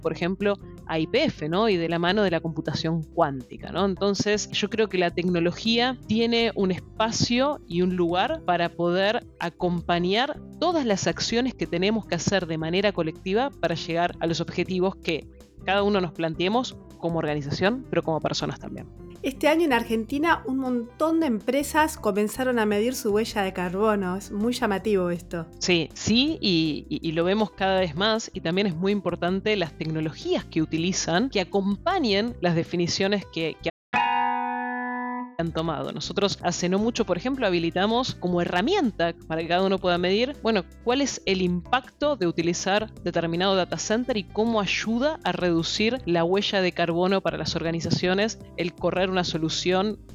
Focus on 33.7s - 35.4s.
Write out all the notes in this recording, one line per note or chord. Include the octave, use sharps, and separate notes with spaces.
B3 G#5 A#5